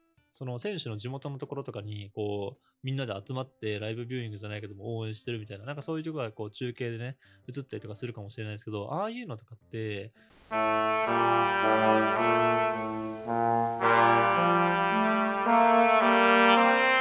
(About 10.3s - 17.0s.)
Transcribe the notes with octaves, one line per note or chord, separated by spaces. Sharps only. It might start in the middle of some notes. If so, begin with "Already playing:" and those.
A2 A3
A#2 G3
A2
A#2 A3
A2
A#2
A#2 G3
F3
A3
A3 A#3
G3 A#3
C4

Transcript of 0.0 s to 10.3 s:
その選手の地元のところとかに、こう、みんなで集まってライブビューイングじゃないけども応援してるみたいな、なんかそういうとこがこう中継でね、映ったりとかするかもしれないですけど、ああいうのとかって、